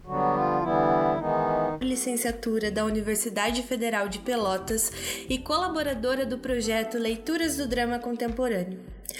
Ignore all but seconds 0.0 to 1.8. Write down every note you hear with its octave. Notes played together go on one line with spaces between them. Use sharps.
D3 F#3 G3 B3 F#4
F3 F4
D3 E3 G3 B3 E4
D#3 E3 G#3 B3 D#4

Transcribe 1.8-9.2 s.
e Licenciatura da Universidade Federal de Pelotas e colaboradora do projeto Leituras do Drama Contemporâneo.